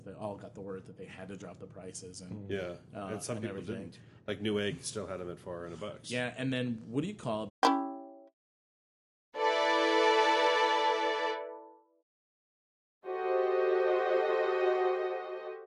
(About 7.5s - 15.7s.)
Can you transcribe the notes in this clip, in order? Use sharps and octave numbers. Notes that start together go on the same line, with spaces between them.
C#4 E4 G4
E4 A4 B4 D5
F#4 G4 A4 C5 D#5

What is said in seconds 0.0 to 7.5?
they all got the word that they had to drop the prices and Yeah, Uh, and some and people everything. didn't. Like Newegg still had them at four hundred bucks. Yeah, and then what do you call it?